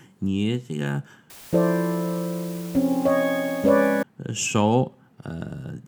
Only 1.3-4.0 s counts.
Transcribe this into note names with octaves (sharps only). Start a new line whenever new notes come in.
F3 E4 A4 C5 D5
C4 C#4
C#5 D#5
G#3 C#4 B4 C#5 D5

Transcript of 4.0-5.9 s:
手呃